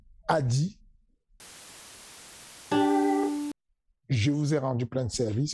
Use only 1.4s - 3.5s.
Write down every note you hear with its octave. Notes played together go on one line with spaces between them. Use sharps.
D4 G4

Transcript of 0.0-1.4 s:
a dit